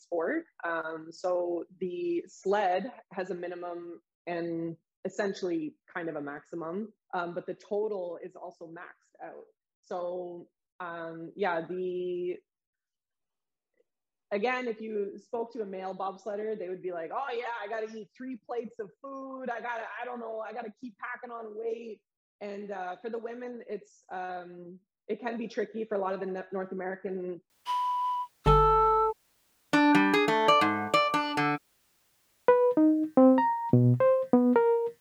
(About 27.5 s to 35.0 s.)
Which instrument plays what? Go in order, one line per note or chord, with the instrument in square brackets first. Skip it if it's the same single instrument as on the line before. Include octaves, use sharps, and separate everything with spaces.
[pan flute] B5
[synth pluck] G1 D3 G#5 [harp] A4 [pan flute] E6
[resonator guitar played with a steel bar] D4
G3
G#4
A3
D5
G#2
D5
D4
D3
[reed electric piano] B4
D#4
C4
A#5
B2
C5
B3
A#4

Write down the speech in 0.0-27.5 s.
sport. Um, so the sled has a minimum and essentially kind of a maximum, um, but the total is also maxed out. So um, yeah, the again, if you spoke to a male bobsledder, they would be like, "Oh yeah, I got to eat three plates of food. I got to, I don't know, I got to keep packing on weight." And uh, for the women, it's um, it can be tricky for a lot of the North American